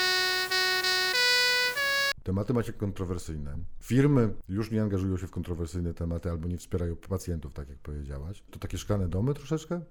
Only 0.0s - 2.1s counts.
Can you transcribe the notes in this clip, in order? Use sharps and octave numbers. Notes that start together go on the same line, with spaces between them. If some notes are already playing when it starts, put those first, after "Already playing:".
Already playing: F#4
F#4
F#4
B4
C#5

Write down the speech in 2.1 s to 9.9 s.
Tematy macie kontrowersyjne. Firmy już nie angażują się w kontrowersyjne tematy albo nie wspierają pacjentów, tak jak powiedziałaś. To takie szklane domy troszeczkę?